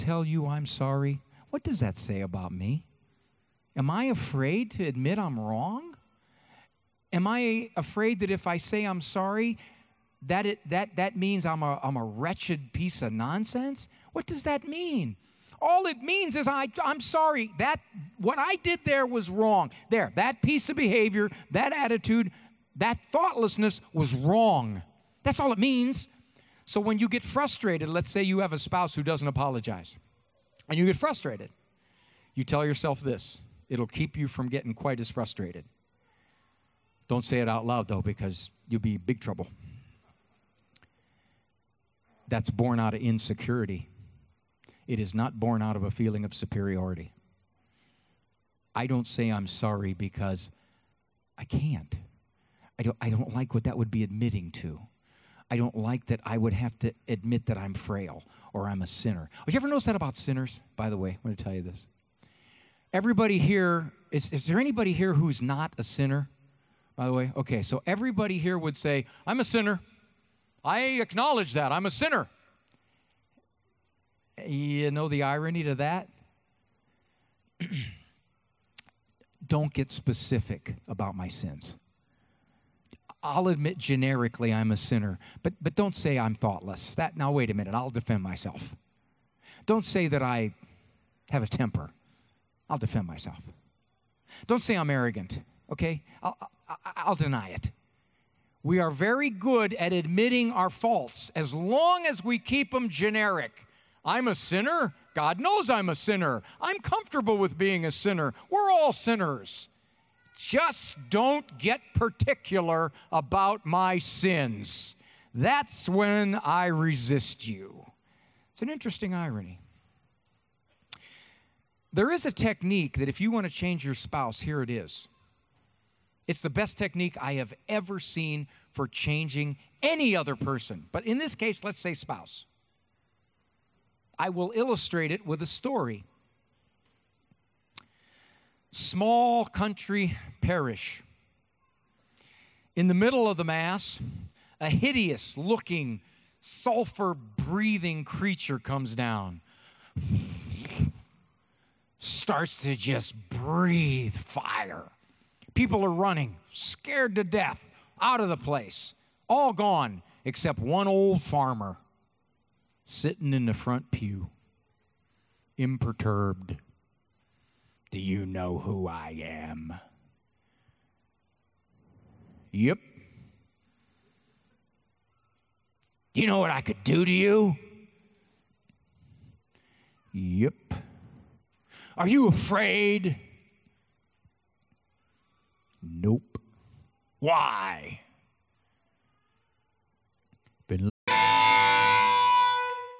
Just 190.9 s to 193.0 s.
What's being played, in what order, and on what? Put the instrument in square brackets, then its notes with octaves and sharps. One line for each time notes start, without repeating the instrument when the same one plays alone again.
[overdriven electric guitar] B4 A5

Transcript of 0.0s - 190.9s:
tell you I'm sorry, what does that say about me? Am I afraid to admit I'm wrong? Am I afraid that if I say I'm sorry, that it that that means I'm a I'm a wretched piece of nonsense? What does that mean? All it means is I I'm sorry. That what I did there was wrong. There, that piece of behavior, that attitude, that thoughtlessness was wrong. That's all it means. So when you get frustrated, let's say you have a spouse who doesn't apologize, and you get frustrated, you tell yourself this. It'll keep you from getting quite as frustrated. Don't say it out loud, though, because you'll be big trouble. That's born out of insecurity. It is not born out of a feeling of superiority. I don't say I'm sorry because I can't. I don't, I don't like what that would be admitting to. I don't like that I would have to admit that I'm frail or I'm a sinner. Would you ever notice that about sinners? By the way, I'm going to tell you this. Everybody here, is, is there anybody here who's not a sinner? By the way? Okay, so everybody here would say, I'm a sinner. I acknowledge that. I'm a sinner. You know the irony to that? Don't get specific about my sins. I'll admit generically I'm a sinner, but, but don't say I'm thoughtless. That, now, wait a minute, I'll defend myself. Don't say that I have a temper. I'll defend myself. Don't say I'm arrogant, okay? I'll, I'll, deny it. We are very good at admitting our faults as long as we keep them generic. I'm a sinner. God knows I'm a sinner. I'm comfortable with being a sinner. We're all sinners. Just don't get particular about my sins. That's when I resist you. It's an interesting irony. There is a technique that if you want to change your spouse, here it is. It's the best technique I have ever seen for changing any other person. But in this case, let's say spouse. I will illustrate it with a story. Small country parish. In the middle of the Mass, a hideous looking, sulfur breathing creature comes down starts to just breathe fire. People are running, scared to death, out of the place, all gone except one old farmer sitting in the front pew, imperturbed. Do you know who I am? Yep. You know what I could do to you? Yep. Are you afraid? Nope. Why? Been